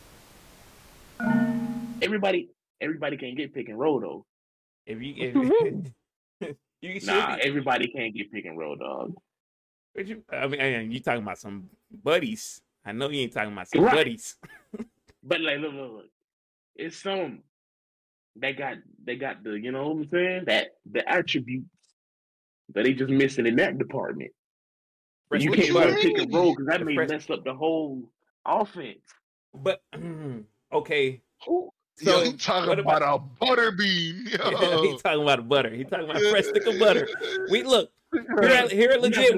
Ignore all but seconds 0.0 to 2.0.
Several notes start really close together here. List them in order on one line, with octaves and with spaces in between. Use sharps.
A#3 G#3 D3 B3